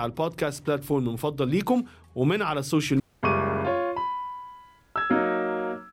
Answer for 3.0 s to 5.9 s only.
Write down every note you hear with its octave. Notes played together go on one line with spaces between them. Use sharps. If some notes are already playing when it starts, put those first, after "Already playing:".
F#1 C#2 G3 C#6 D6 D#7
F4 C#5
B5
E6 G#6
F#3 A#3 D#4